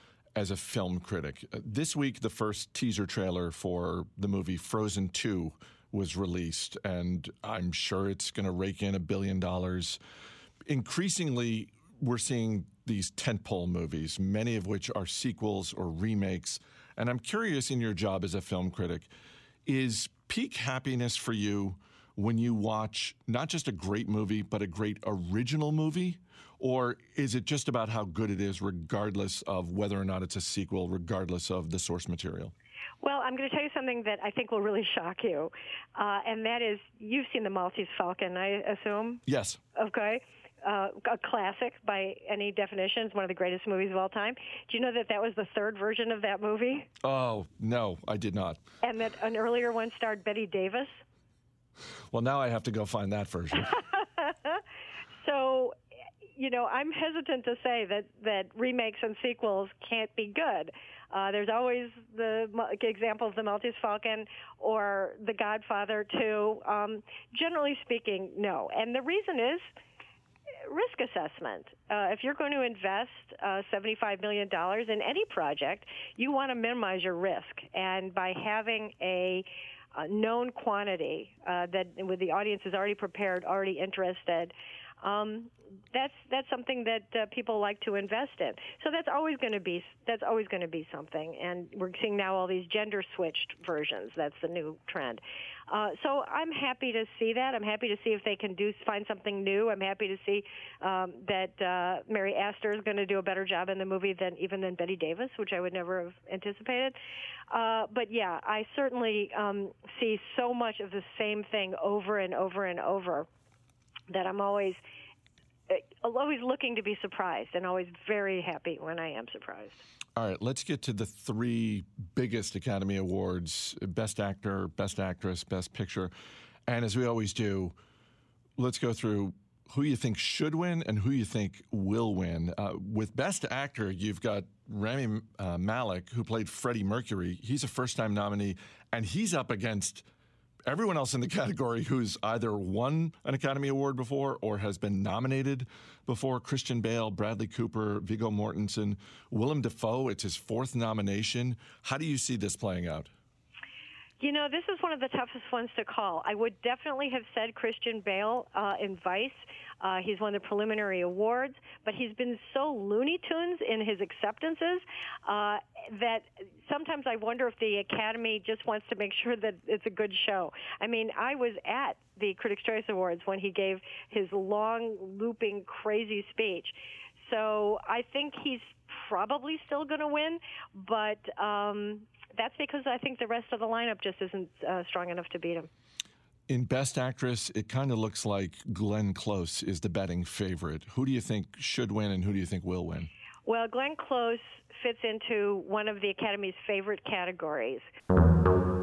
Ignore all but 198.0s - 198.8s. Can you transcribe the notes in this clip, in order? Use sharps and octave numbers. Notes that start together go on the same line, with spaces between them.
F#2
E2
F#2